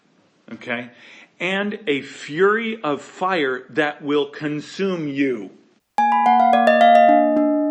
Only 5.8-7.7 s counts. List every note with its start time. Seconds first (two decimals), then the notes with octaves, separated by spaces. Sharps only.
5.98 A#3 G#5
6.12 B5
6.26 A#3 F#5
6.40 F5
6.53 A#3 D5
6.67 D#5
6.81 A#3 F5
6.95 D#5
7.09 D4
7.37 D4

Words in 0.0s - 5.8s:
Okay? And a fury of fire that will consume you.